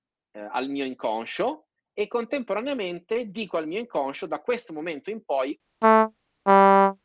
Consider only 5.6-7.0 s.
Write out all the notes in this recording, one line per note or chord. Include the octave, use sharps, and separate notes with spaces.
A3
G3